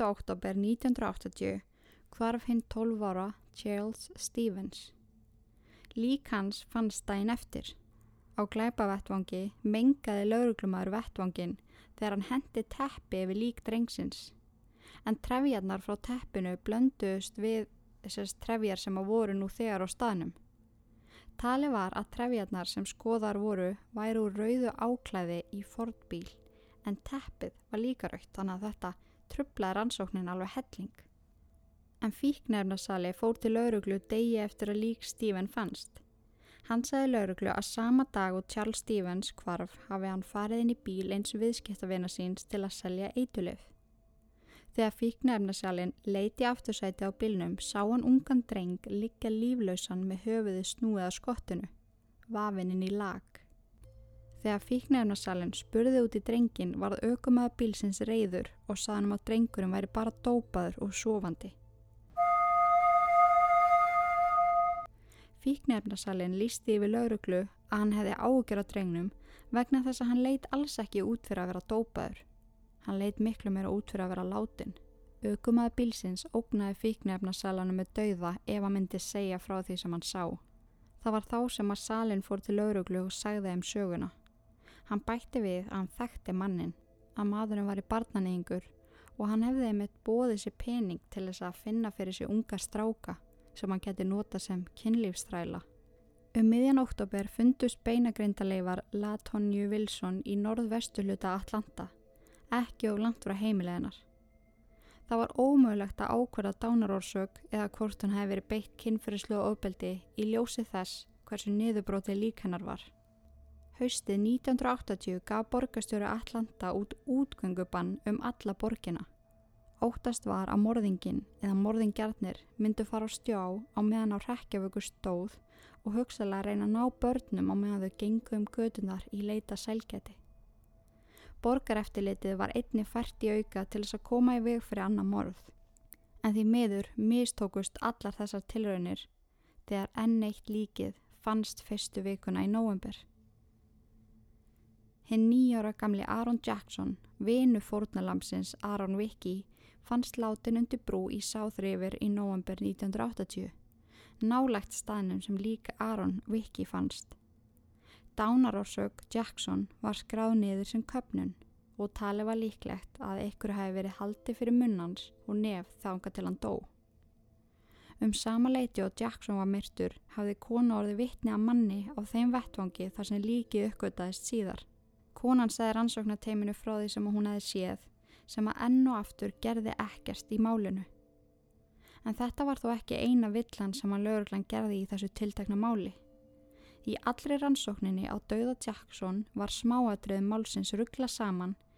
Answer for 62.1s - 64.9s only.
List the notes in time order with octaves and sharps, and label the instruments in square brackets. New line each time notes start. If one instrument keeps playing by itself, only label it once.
[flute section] F5 D#6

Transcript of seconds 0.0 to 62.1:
oktober 1980 hvarf hinn 12 ára Charles Stevens. Lík hans fannst dægin eftir. Á glæpavettvangi mengaði lauruglumæður vettvangin þegar hann hendi teppi yfir lík drengsins. En trefjarnar frá teppinu blönduðust við þessast trefjar sem að voru nú þegar á staðnum. Tali var að trefjarnar sem skoðar voru væri úr rauðu áklæði í fordbíl en teppið var líka raukt þannig að þetta trublaði rannsóknin alveg helling. En fíknefnarsali fór til lauruglu degi eftir að lík Stephen fannst. Hann sagði lauruglu að sama dag og Charles Stevens kvarf hafi hann farið inn í bíl eins viðskiptavina síns til að selja eitulif. Þegar fíknefnasalinn leiti aftursæti á bílnum sá hann ungan dreng liggja líflausan með höfuði snúið á skottinu, vafininn í lag. Þegar fíknefnasalinn spurði út í drengin varð aukumæða bílsins reyður og saðan um að drengurum væri bara dópaður og sofandi.